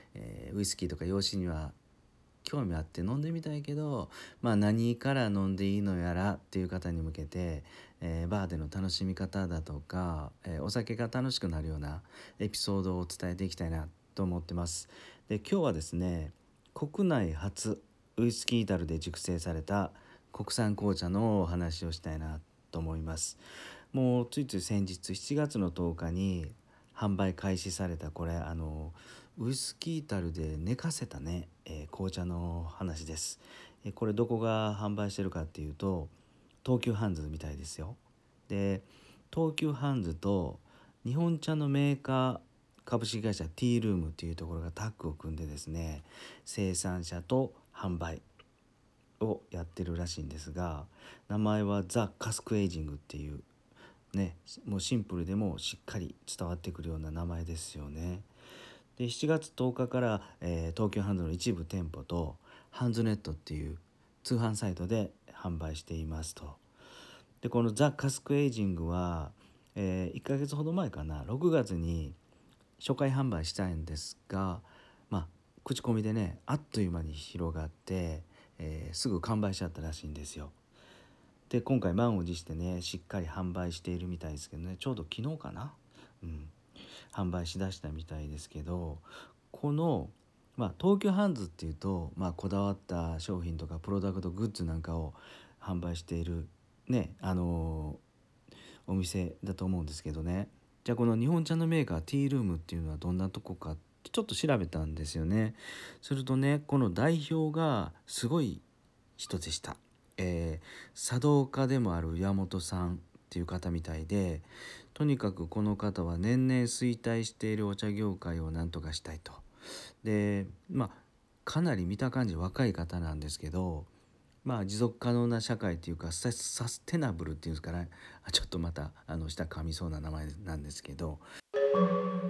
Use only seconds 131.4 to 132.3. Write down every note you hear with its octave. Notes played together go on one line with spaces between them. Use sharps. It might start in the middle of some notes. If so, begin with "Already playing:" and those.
G#4 C#5
F3 F#3 B4